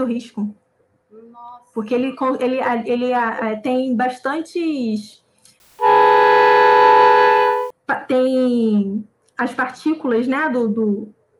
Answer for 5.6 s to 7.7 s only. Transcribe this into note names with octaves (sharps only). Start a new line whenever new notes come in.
G#4 B4 A5